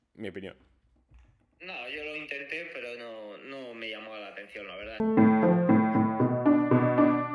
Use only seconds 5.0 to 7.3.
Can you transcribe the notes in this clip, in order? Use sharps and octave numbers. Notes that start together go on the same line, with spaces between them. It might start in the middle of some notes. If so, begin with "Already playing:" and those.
Already playing: A3
A2
F3
A2
A2
B2
D4
B2
D4